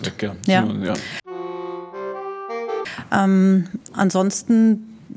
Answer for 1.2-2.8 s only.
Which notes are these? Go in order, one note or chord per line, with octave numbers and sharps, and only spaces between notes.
F3 F#4
G3 C5
G4
A#3
G4 A4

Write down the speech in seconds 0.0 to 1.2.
wird. Weg, ja. ja. ja.